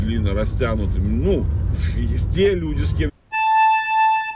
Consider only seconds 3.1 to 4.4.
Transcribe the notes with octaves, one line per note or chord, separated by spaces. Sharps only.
A5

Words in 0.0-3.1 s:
длинно растянутый. Ну, те люди, с кем